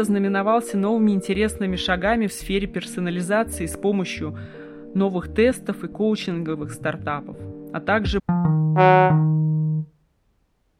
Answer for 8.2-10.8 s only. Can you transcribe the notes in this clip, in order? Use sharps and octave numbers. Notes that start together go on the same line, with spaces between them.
F3
D#3
F#3
D#3